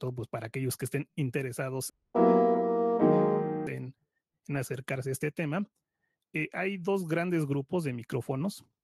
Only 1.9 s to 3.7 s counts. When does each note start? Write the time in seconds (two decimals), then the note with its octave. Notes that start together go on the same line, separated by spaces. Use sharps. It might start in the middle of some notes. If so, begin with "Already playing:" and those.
2.14 F#3 A#3 B3 E4 G4 B4
2.57 A#3
2.99 D#3 F#3 G#3 A#3 D#4